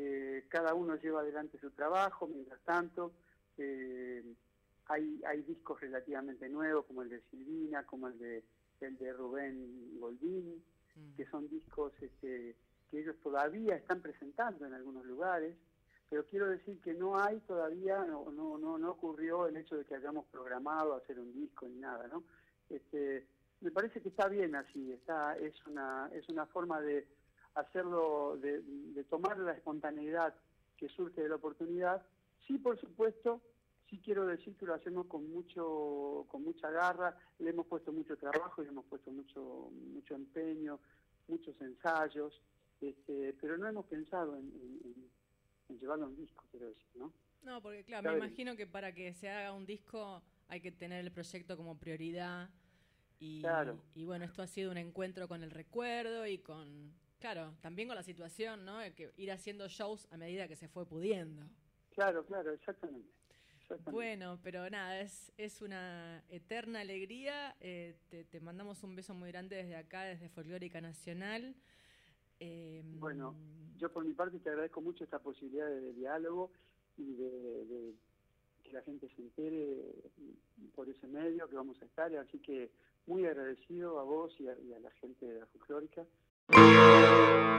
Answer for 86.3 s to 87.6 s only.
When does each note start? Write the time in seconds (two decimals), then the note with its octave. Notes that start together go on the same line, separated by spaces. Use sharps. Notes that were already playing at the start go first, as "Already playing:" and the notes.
86.53 A2 E3 A#4 C#5 C6 D7